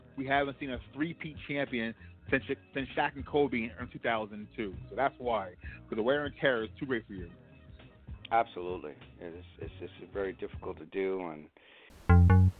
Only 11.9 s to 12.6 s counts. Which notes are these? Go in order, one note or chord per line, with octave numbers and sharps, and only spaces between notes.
F2
F#2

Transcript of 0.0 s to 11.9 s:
we haven't seen a three-peat champion since since Shaq and Kobe in 2002. So that's why, because the wear and tear is too great for you. Absolutely, it's it's just very difficult to do, and